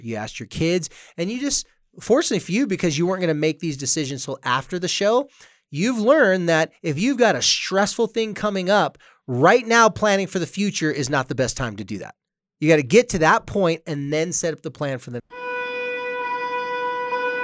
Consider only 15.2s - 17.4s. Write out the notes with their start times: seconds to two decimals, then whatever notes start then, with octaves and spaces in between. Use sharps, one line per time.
15.34 B4
16.21 B4
17.08 B4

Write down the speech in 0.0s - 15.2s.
You asked your kids, and you just, fortunately for you, because you weren't going to make these decisions till after the show, you've learned that if you've got a stressful thing coming up, right now planning for the future is not the best time to do that. You got to get to that point and then set up the plan for the